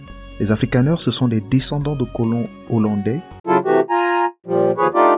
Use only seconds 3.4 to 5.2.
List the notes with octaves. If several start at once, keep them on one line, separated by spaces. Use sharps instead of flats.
C#3 F#3 E4 F4 A4
C3 E3 A3 F#4 G4
F4 G#5 A#5
A#2 F3 G3
D#2 F3 G#4 B4 C#5
A3 D4 D#4 F4 G4 D5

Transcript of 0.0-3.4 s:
Les Afrikaners ce sont des descendants de colons hollandais